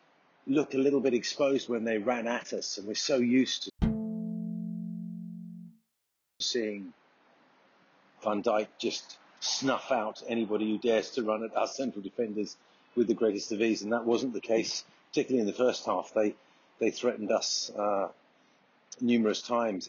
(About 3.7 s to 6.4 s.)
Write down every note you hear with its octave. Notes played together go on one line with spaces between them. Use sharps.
F3 A3